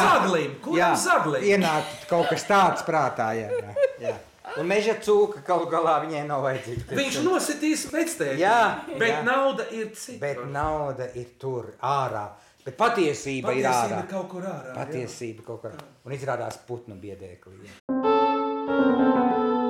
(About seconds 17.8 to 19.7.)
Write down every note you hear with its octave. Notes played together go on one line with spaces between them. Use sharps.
C4
C#4 A4
C#4 A#4
C4
B3
C4 A4
B3
B3 A4